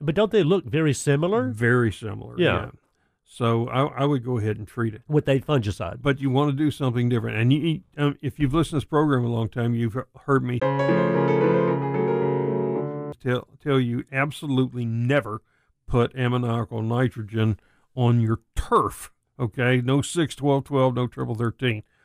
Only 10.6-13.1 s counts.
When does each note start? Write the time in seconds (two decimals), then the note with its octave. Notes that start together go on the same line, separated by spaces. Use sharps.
10.61 C#3 C5
10.79 C#5
10.88 F3 A3
10.97 C5
11.14 C#3 A#4
11.28 A4
11.41 F3 A3 B4
11.54 C5
11.68 C#3 A#4
11.82 G#4
11.94 F#3 A3 A4
12.08 A#4
12.22 C#3
12.48 F#3 A3
12.76 D3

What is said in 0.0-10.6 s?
But don't they look very similar Very similar. Yeah. So I, I would go ahead and treat it. with a fungicide? But you want to do something different. And you, um, if you've listened to this program a long time, you've heard me